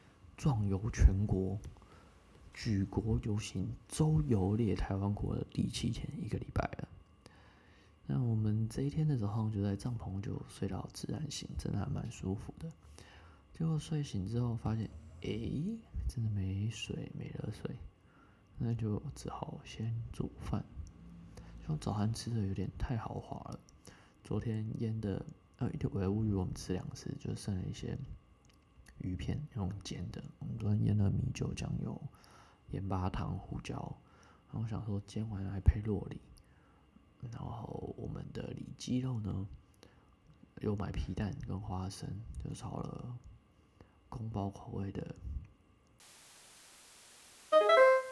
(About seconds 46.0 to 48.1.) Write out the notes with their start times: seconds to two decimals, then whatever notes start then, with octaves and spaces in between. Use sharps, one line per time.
47.52 D#5
47.61 G#4
47.69 E5
47.77 C5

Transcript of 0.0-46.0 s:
壮游全国举国游行周游列台湾国的第七天一个礼拜了。那我们这一天的时候就在帐篷就睡到自然醒，真的还蛮舒服的。结果睡醒之后发现，诶，真的没水，没热水，那就只好先煮饭。就早餐吃的有点太豪华了，昨天腌的。呃，一条尾乌鱼我们吃两次，就剩了一些鱼片用煎的。我们昨天腌了米酒、酱油、盐巴、糖、胡椒，然后想说煎完还配洛梨。然后我们的里脊肉呢，又买皮蛋跟花生，就炒了宫保口味的